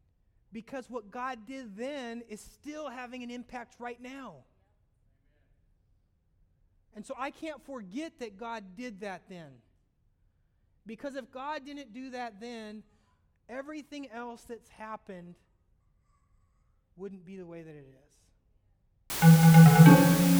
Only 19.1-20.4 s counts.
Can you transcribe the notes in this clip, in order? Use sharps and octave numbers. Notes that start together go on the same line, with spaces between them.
E3
E3
E3
D3
E3
F3 C#4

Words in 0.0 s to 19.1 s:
Because what God did then is still having an impact right now. And so I can't forget that God did that then. Because if God didn't do that then, everything else that's happened wouldn't be the way that it is.